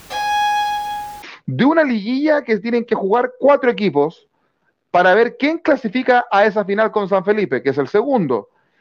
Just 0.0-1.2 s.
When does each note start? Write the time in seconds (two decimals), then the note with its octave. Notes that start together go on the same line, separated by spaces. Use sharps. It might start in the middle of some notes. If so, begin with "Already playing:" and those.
0.10 G#5